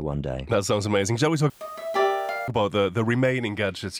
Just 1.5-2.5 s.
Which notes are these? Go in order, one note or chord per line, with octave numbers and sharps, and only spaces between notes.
D#5
E5
G4 A#4 D5 E5
F5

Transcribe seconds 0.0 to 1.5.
one day. That sounds amazing. Shall we talk